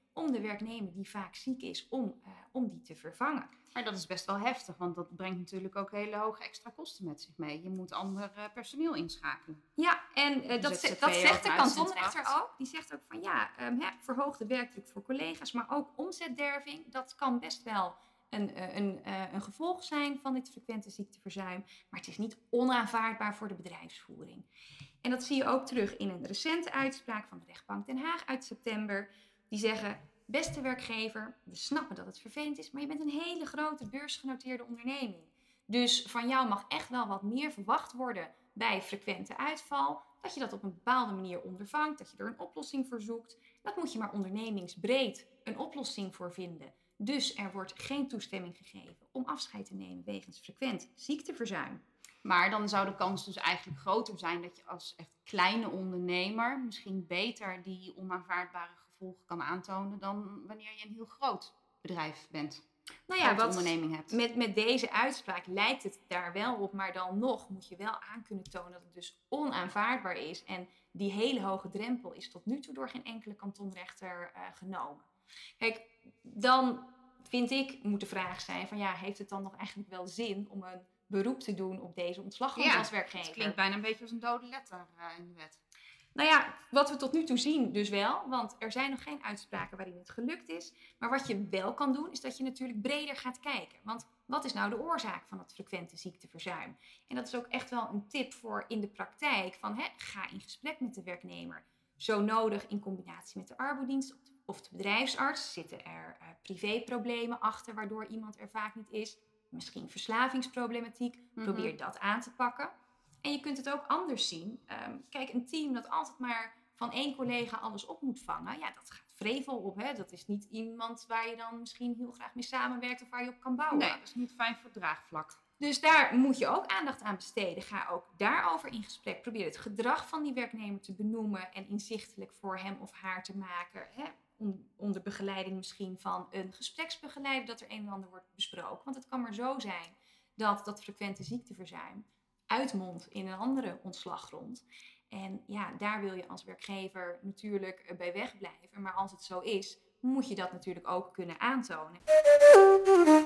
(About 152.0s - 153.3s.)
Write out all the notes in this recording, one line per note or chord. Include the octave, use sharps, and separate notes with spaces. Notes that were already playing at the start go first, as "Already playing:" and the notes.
D#5
D5
D5
G4
G4
F4
D#4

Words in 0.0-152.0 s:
om de werknemer die vaak ziek is, om, uh, om die te vervangen. Maar dat is best wel heftig, want dat brengt natuurlijk ook hele hoge extra kosten met zich mee. Je moet ander uh, personeel inschakelen. Ja, en uh, dat, dat zegt de kantonrechter ook. Die zegt ook van ja, um, hè, verhoogde werkdruk voor collega's, maar ook omzetderving, dat kan best wel een, een, een gevolg zijn van dit frequente ziekteverzuim. Maar het is niet onaanvaardbaar voor de bedrijfsvoering. En dat zie je ook terug in een recente uitspraak van de rechtbank Den Haag uit september. Die zeggen, beste werkgever, we snappen dat het vervelend is, maar je bent een hele grote beursgenoteerde onderneming. Dus van jou mag echt wel wat meer verwacht worden bij frequente uitval. Dat je dat op een bepaalde manier ondervangt, dat je er een oplossing voor zoekt. Dat moet je maar ondernemingsbreed een oplossing voor vinden. Dus er wordt geen toestemming gegeven om afscheid te nemen wegens frequent ziekteverzuim. Maar dan zou de kans dus eigenlijk groter zijn dat je als echt kleine ondernemer misschien beter die onaanvaardbare gevolgen kan aantonen dan wanneer je een heel groot bedrijf bent. nou ja, wat, onderneming hebt. Met, met deze uitspraak lijkt het daar wel op, maar dan nog moet je wel aan kunnen tonen dat het dus onaanvaardbaar is. En die hele hoge drempel is tot nu toe door geen enkele kantonrechter uh, genomen. Kijk, dan vind ik moet de vraag zijn van ja, heeft het dan nog eigenlijk wel zin om een beroep te doen op deze ontslag ja, als werkgever? Het klinkt bijna een beetje als een dode letter uh, in de wet. Nou ja, wat we tot nu toe zien dus wel, want er zijn nog geen uitspraken waarin het gelukt is. Maar wat je wel kan doen, is dat je natuurlijk breder gaat kijken. Want wat is nou de oorzaak van het frequente ziekteverzuim? En dat is ook echt wel een tip voor in de praktijk van hè, ga in gesprek met de werknemer. Zo nodig in combinatie met de arbodienst of de bedrijfsarts. Zitten er uh, privéproblemen achter waardoor iemand er vaak niet is? Misschien verslavingsproblematiek. Mhm. Probeer dat aan te pakken. En je kunt het ook anders zien. Ehm, kijk, een team dat altijd maar van één collega alles op moet vangen, ja, dat gaat vrevel op. Hè? Dat is niet iemand waar je dan misschien heel graag mee samenwerkt of waar je op kan bouwen. Nee, dat is niet fijn voor draagvlak. Dus daar moet je ook aandacht aan besteden. Ga ook daarover in gesprek. Probeer het gedrag van die werknemer te benoemen en inzichtelijk voor hem of haar te maken. Hè? Onder begeleiding misschien van een gespreksbegeleider dat er een en ander wordt besproken. Want het kan maar zo zijn dat dat frequente ziekteverzuim uitmondt in een andere ontslaggrond. En ja, daar wil je als werkgever natuurlijk bij wegblijven. Maar als het zo is, moet je dat natuurlijk ook kunnen aantonen.